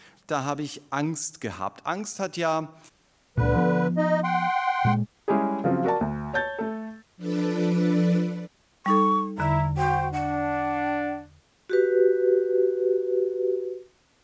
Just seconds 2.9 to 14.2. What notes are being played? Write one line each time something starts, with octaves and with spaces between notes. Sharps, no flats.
C#2 A#2 D3 B4
F3 B3
D#4 D#5
F#5 G5 C6
A#2 G#3
G3 G#3 C#4 E4 G4 G#4
C#3 F3 F#3 C4
F#4 A#4 D5 A5
D2
C#5 A5 G6 A6
A3 A4
F3 D4 A4 B4 D5
G3 D#4 A4 C#6
E2 D3 E4 A#5
F#4 C5 G5
D4 F#5
F#4 G4 B4